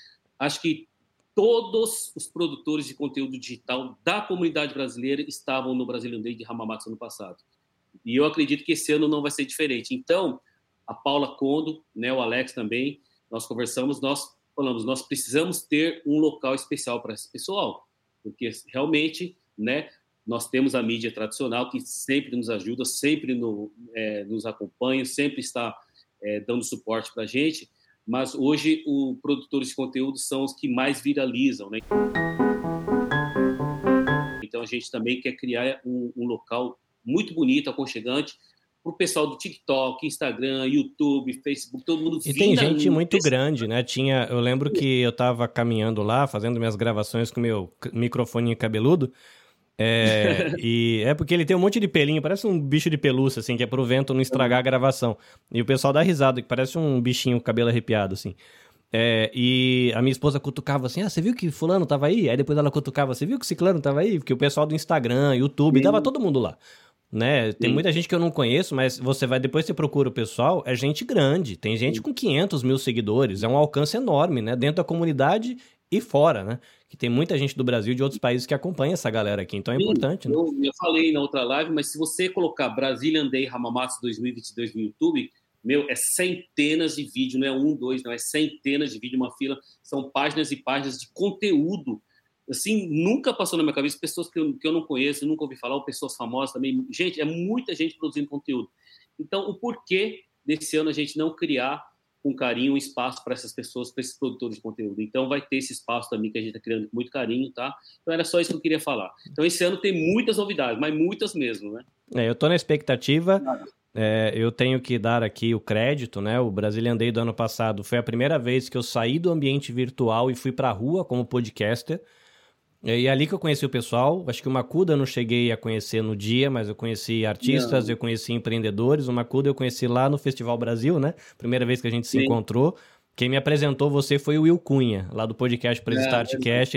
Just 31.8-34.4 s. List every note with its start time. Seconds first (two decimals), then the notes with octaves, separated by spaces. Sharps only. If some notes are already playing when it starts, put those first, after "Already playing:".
31.91 G#3 B3
32.15 E3 A#6
32.39 G#3 B3
32.64 E3
32.87 G#3 B3
33.11 D3 G#6
33.36 G3 C4
33.59 D3
33.84 G3 C4
34.07 D3 G#6